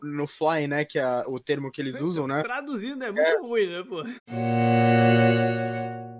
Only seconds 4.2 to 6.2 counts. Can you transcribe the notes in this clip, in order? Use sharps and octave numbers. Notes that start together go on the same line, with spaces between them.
A#2 F#4 C#5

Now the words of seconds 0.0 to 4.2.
no fly, né? Que é o termo que eles usam, né? Traduzindo é muito é, ruim, né, pô?